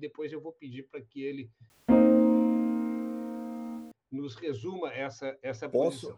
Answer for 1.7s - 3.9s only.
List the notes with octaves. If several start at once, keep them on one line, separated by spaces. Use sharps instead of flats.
A#3 C4 D#4